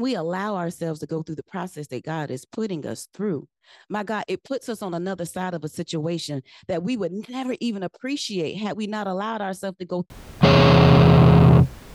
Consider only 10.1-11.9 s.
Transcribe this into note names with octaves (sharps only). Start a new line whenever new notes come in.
E2 C3 G#4 C#5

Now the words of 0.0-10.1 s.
we allow ourselves to go through the process that God is putting us through, my God, it puts us on another side of a situation that we would never even appreciate had we not allowed ourselves to go